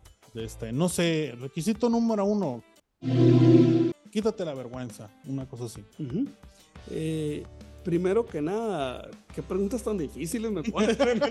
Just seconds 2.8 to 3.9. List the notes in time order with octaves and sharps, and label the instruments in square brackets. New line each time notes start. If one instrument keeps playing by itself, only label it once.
[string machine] B2 D#3 C4 E4 F4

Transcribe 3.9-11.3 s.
quítate la vergüenza, una cosa así primero que nada, qué preguntas tan difíciles me ponen.